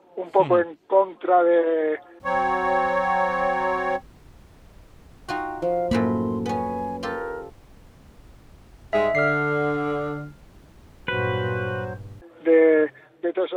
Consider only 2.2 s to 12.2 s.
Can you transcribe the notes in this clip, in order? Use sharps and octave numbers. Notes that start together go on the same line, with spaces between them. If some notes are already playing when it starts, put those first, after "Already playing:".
F#3 C4 C#5
D#4 F4 F#4 G5 C6
F3 F5
F#2 A2 A#3 B5 C6
B3 C#4 G#5
F4 G4 A4 A#4
G#2 G3 G#3 E5
D3 F6 C7
G2 A#2 F#3 F#4 B4 C5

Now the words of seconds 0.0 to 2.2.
un poco hmm. en contra de,